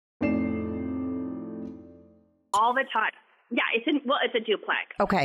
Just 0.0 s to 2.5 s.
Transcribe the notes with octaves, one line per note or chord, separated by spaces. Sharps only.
F2 A2 D#4 D5 C7 E7